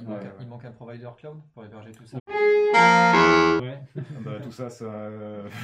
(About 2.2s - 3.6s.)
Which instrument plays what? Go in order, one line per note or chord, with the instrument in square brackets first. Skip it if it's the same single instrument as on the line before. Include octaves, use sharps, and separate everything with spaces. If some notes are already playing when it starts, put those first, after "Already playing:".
[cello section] G#4
[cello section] F3 [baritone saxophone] A#3
[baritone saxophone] E2